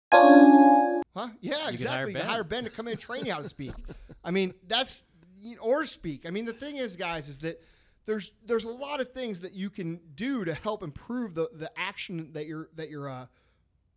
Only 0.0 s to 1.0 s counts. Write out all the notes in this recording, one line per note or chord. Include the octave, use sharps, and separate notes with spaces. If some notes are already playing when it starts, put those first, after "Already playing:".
C#4 D4 F4 G#5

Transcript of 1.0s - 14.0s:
Huh? Yeah, hire exactly. You Ben. hire Ben to come in and train you how to speak. I mean, that's you know, or speak. I mean, the thing is, guys, is that there's there's a lot of things that you can do to help improve the the action that your that your uh,